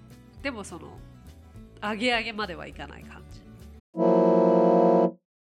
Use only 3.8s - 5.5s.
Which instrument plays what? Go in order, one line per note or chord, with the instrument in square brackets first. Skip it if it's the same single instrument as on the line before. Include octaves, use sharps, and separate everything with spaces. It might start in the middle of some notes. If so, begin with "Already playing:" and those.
[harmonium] F3 F#3 A#3 E4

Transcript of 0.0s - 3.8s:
でもその上げ上げまではいかない感じ。